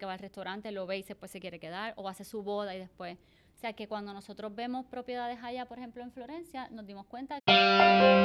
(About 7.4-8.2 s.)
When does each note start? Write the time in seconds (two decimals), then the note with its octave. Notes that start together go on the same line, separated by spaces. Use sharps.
7.48 G3 F5
7.80 F5
8.00 C5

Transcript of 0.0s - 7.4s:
que va al restaurante, lo ve y después se quiere quedar, o hace su boda y después. O sea, que cuando nosotros vemos propiedades allá, por ejemplo, en Florencia, nos dimos cuenta